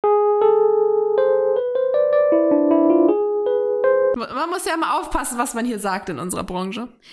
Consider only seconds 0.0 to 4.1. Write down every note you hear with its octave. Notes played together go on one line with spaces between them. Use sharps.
G#4
A4
C5
B4
C5
D5
D5
E4
D4
E4
F4
G#4
B4
C5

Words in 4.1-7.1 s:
Man muss ja mal aufpassen, was man hier sagt in unserer Branche.